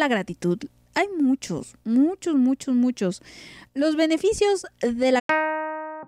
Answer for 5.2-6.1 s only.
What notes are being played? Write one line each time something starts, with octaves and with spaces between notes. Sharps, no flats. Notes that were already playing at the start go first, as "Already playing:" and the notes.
D#4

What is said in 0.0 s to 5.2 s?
la gratitud. Hay muchos, muchos, muchos, muchos. Los beneficios de la